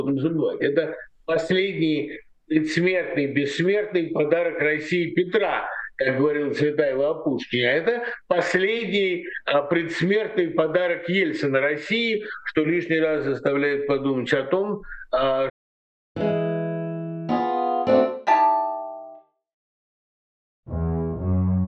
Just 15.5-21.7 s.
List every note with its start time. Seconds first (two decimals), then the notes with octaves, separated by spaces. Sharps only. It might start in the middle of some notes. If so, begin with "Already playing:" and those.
16.16 E3 G#3
17.29 B3 F4 G#4
17.87 A3 C4 D4 F#4
18.27 D#3 E4 G4 A5
20.67 E2
21.17 F#2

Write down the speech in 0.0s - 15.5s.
этом забывать. Это последний предсмертный, бессмертный подарок России Петра, как говорил Цветаева о Пушкине. А это последний а, предсмертный подарок Ельцина России, что лишний раз заставляет подумать о том, а,